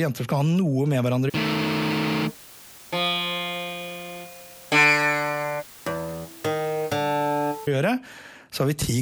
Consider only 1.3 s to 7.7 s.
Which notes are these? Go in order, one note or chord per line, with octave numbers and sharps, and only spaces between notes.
D#3 A3
F3
D3
E2
D#3
D3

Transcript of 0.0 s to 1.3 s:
jenter skal ha noe med hverandre